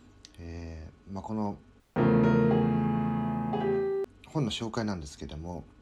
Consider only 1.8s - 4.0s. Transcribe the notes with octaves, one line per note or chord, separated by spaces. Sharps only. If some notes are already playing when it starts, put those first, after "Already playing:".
E2 C#3 F3 A3 A#4
A#4
G#4
G#4
G4